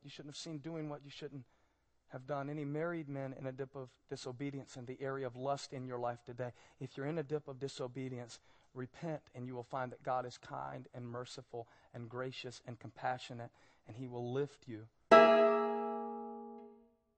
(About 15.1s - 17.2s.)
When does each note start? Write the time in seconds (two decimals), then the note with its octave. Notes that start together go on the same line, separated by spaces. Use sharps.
15.11 A#3 G#4 E5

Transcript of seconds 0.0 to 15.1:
you shouldn't have seen, doing what you shouldn't have done. Any married men in a dip of disobedience in the area of lust in your life today, if you're in a dip of disobedience, repent and you will find that God is kind and merciful and gracious and compassionate, and He will lift you